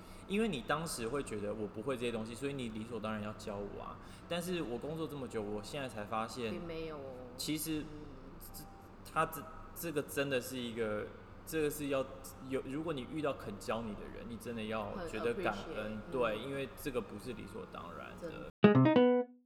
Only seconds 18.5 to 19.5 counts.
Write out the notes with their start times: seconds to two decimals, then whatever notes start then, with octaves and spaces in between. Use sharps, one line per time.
18.64 G#3
18.75 C3
18.85 D#4
18.96 B3